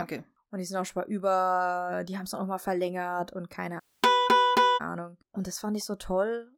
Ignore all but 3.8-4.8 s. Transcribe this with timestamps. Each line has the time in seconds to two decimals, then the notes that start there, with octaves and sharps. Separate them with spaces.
4.04 B4
4.30 B4
4.57 B4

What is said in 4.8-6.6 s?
Ahnung. Und das fand ich so toll.